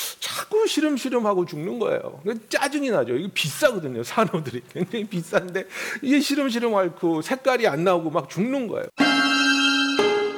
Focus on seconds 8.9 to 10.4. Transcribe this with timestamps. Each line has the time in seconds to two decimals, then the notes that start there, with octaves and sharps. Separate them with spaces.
9.00 C#4 F5 E6 F6 G6
9.99 G#4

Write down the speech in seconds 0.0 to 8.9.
자꾸 시름시름하고 죽는 거예요. 짜증이 나죠. 이거 비싸거든요. 산호들이 굉장히 비싼데 이게 시름시름 앓고 색깔이 안 나오고 막 죽는 거예요.